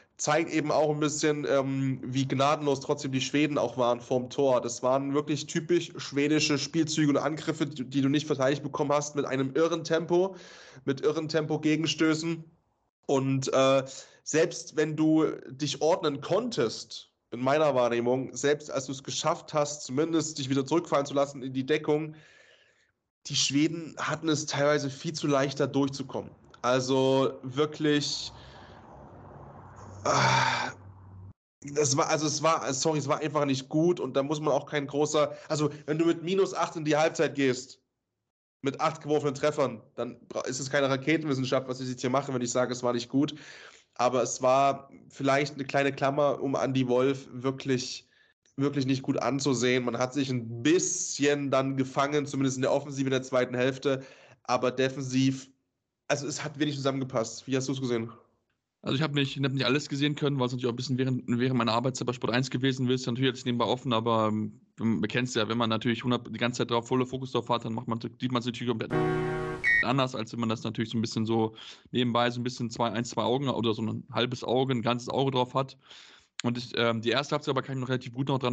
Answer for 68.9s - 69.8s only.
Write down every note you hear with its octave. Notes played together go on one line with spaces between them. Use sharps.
B2 D#3 F#4
A#6 B6 C#7